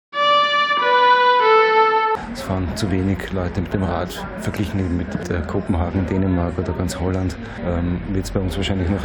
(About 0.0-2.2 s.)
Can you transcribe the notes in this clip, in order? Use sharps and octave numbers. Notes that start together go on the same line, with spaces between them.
D5
B4
A4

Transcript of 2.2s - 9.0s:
Es fahren zu wenig Leute mit dem Rad. Verglichen mit äh, Kopenhagen, Dänemark oder ganz Holland ähm, wird es bei uns wahrscheinlich noch